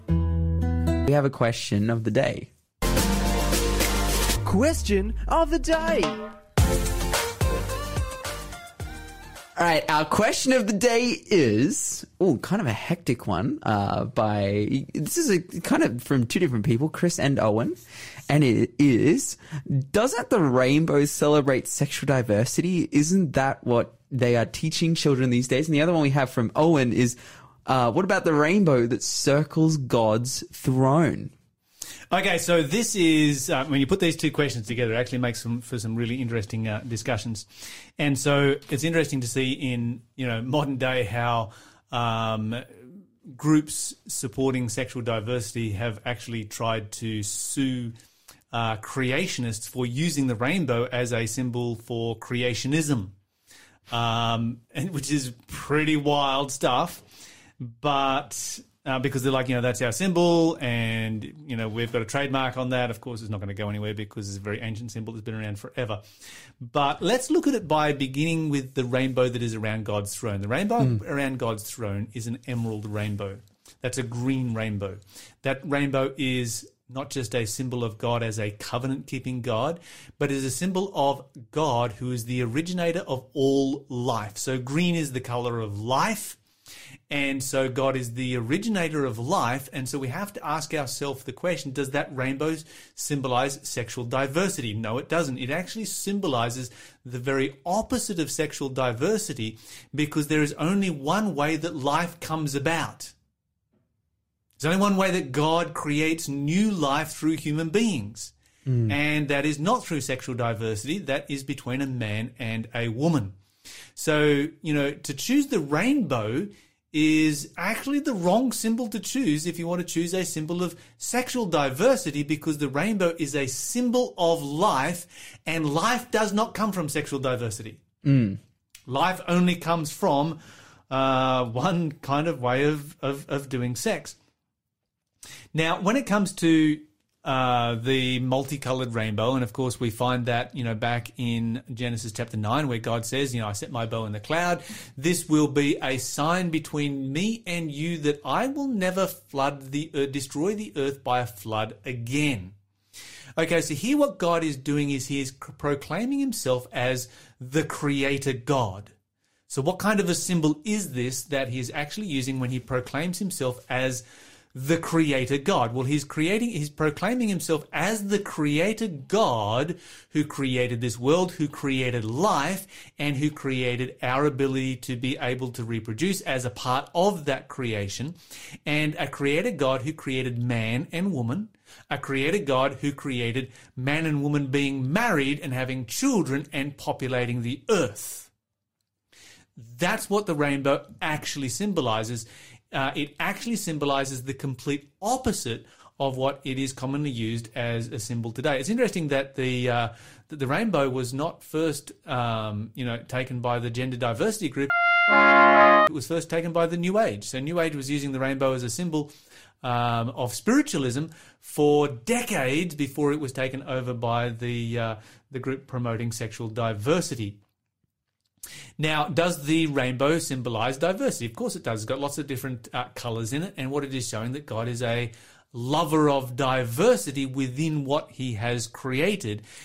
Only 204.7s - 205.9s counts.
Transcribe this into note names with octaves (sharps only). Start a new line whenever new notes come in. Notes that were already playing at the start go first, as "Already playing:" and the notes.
Already playing: F5
G#3 C#4 F4
D#5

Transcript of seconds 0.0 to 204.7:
We have a question of the day. Question of the day. All right, our question of the day is oh, kind of a hectic one. Uh, by this is a kind of from two different people, Chris and Owen, and it is: Doesn't the rainbow celebrate sexual diversity? Isn't that what they are teaching children these days? And the other one we have from Owen is: uh, What about the rainbow that circles God's throne? Okay, so this is uh, when you put these two questions together, it actually makes some for some really interesting uh, discussions. And so it's interesting to see in you know modern day how um, groups supporting sexual diversity have actually tried to sue uh, creationists for using the rainbow as a symbol for creationism, um, and which is pretty wild stuff. But uh, because they're like, you know, that's our symbol, and you know, we've got a trademark on that. Of course, it's not going to go anywhere because it's a very ancient symbol that's been around forever. But let's look at it by beginning with the rainbow that is around God's throne. The rainbow around God's throne is an emerald rainbow. That's a green rainbow. That rainbow is not just a symbol of God as a covenant keeping God, but is a symbol of God who is the originator of all life. So green is the color of life. And so God is the originator of life. And so we have to ask ourselves the question, does that rainbow symbolize sexual diversity? No, it doesn't. It actually symbolizes the very opposite of sexual diversity because there is only one way that life comes about. There's only one way that God creates new life through human beings. Hmm. And that is not through sexual diversity. That is between a man and a woman. So, you know, to choose the rainbow is actually the wrong symbol to choose if you want to choose a symbol of sexual diversity because the rainbow is a symbol of life and life does not come from sexual diversity. Life only comes from uh, one kind of way of, of, of doing sex. Now, when it comes to uh, the multicolored rainbow, and of course we find that you know back in Genesis chapter nine, where God says, "You know, I set my bow in the cloud. This will be a sign between me and you that I will never flood the uh, destroy the earth by a flood again." Okay, so here what God is doing is He is proclaiming Himself as the Creator God. So what kind of a symbol is this that He is actually using when He proclaims Himself as the creator God. Well, he's creating, he's proclaiming himself as the creator God who created this world, who created life, and who created our ability to be able to reproduce as a part of that creation. And a creator God who created man and woman, A creator God who created man and woman being married and having children and populating the earth. That's what the rainbow actually symbolizes. Uh, it actually symbolizes the complete opposite of what it is commonly used as a symbol today. It's interesting that the uh, that the rainbow was not first um, you know taken by the gender diversity group.